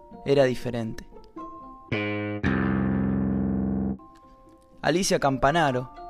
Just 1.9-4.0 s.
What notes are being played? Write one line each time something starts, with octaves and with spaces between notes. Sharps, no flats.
G#2
C2 F2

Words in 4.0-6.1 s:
Alicia Campanaro,